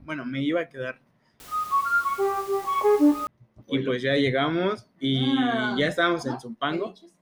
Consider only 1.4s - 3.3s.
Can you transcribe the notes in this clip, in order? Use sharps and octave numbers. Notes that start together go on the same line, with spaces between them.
D#6
C#6
F6
C#6
G4
G4
C#6
G#4
D4
D#6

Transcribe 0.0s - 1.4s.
Bueno, me iba a quedar.